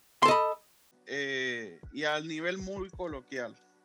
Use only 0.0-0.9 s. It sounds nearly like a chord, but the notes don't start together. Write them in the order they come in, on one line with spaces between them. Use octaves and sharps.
C6 A4 D#5 B5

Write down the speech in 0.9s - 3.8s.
Eh, y al nivel muy coloquial,